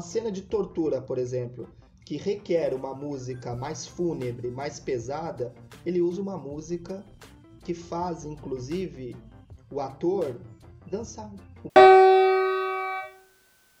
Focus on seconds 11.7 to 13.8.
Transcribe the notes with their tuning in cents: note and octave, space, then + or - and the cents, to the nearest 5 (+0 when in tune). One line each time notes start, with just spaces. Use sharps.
F#4 +40 D#5 +5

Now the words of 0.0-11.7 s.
cena de tortura, por exemplo, que requer uma música mais fúnebre, mais pesada, ele usa uma música que faz inclusive o ator dançar, o